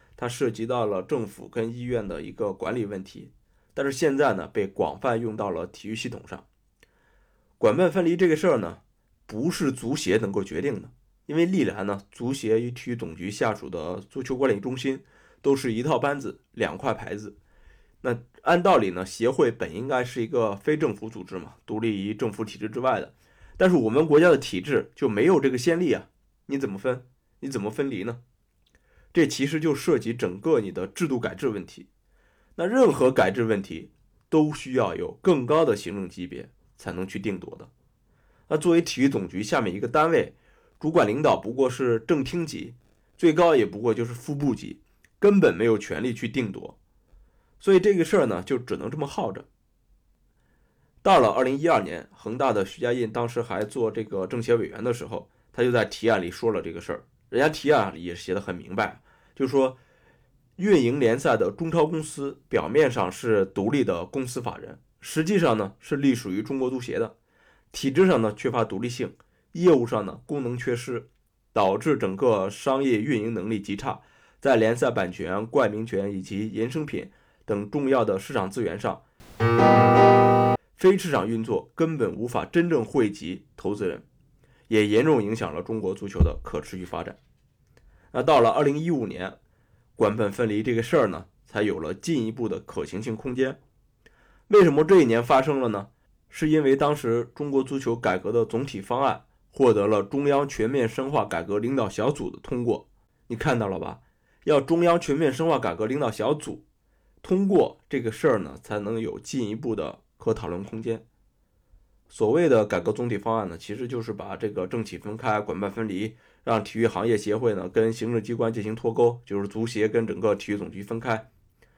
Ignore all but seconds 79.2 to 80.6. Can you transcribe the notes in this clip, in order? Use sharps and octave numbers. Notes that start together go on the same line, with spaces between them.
A#2
G3 B3 D#4 G4
A#2
G3 B3 D#4 G4